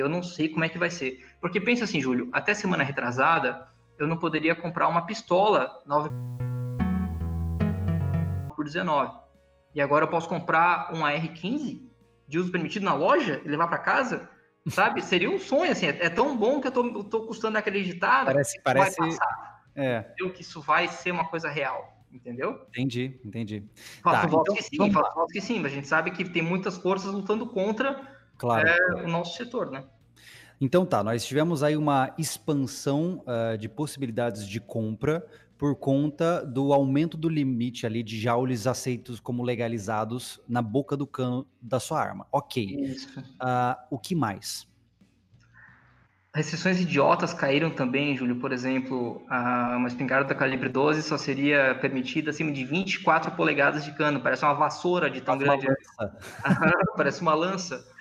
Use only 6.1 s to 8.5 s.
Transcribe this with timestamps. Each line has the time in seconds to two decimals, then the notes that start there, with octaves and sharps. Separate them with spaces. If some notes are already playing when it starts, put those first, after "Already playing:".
Already playing: B2
6.40 B2
6.79 E2 F#3 A3
7.20 E2
7.60 F#2 E3 G#3
7.88 E3
8.00 C#3
8.14 E3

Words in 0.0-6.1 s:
eu não sei como é que vai ser. Porque pensa assim, Júlio, até semana retrasada, eu não poderia comprar uma pistola 9